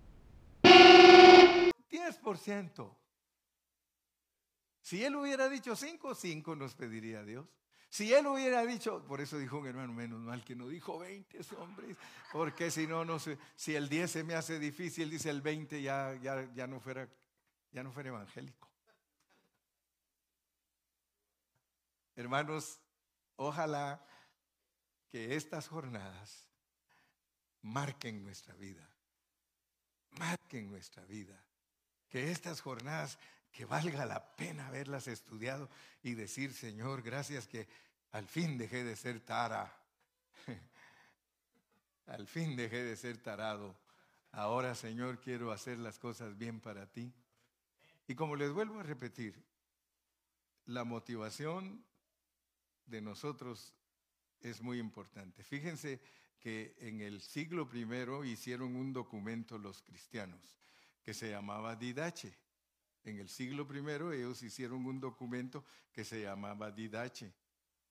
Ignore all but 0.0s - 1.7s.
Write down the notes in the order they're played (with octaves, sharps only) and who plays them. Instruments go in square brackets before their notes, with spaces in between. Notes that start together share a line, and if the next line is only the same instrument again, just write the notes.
[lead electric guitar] F4 F#4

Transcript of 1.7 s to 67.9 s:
10%. Si él hubiera dicho cinco, cinco nos pediría Dios. Si él hubiera dicho, por eso dijo un hermano, menos mal que no dijo 20 hombres, porque si no, no sé, si el 10 se me hace difícil, dice el 20 ya, ya, ya, no fuera, ya no fuera evangélico. Hermanos, ojalá que estas jornadas marquen nuestra vida, marquen nuestra vida, que estas jornadas que valga la pena haberlas estudiado y decir, Señor, gracias que al fin dejé de ser tara. al fin dejé de ser tarado. Ahora, Señor, quiero hacer las cosas bien para ti. Y como les vuelvo a repetir, la motivación de nosotros es muy importante. Fíjense que en el siglo primero hicieron un documento los cristianos que se llamaba Didache. En el siglo I ellos hicieron un documento que se llamaba Didache.